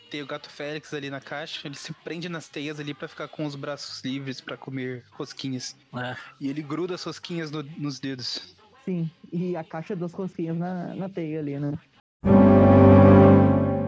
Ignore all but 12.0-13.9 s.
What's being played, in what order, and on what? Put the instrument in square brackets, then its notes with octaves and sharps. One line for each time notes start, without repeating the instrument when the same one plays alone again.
[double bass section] G1 G2 G3 A3 C4 C#4